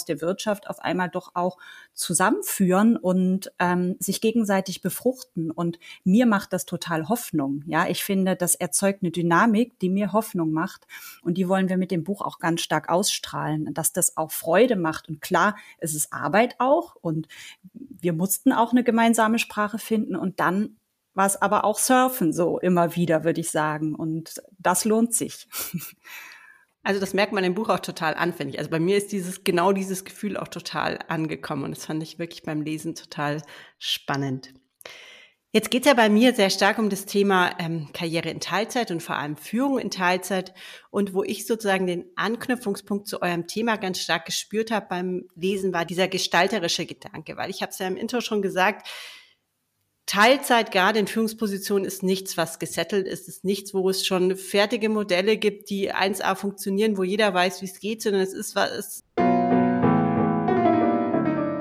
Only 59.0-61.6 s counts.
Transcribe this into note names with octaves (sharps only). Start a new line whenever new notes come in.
B2 F#3 B3 F4
B2 F#3 B3
A2 E3 G#3 B3
A2 E3 G#3 B3
A#2 G3 B3 F#4
F4
E4
D#4
A#2 G3 B3 D4
D3 F#3 A3 C4 E4
D#4
D4